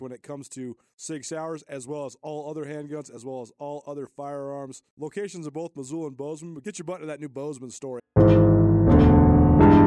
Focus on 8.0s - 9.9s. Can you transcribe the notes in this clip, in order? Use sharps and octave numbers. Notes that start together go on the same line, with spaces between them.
G#1 G#2 E3
E1 D2 D3
G2 E3 G#3